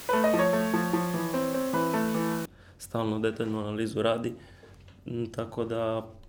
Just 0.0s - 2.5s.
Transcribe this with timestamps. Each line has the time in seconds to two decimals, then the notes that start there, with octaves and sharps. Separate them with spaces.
0.09 A3 B4
0.24 D#5
0.34 F3
0.39 C#5
0.53 A3
0.73 F3
0.93 F3
1.14 E3
1.34 C4
1.54 C4
1.73 E3 B4
1.93 A3
2.15 E3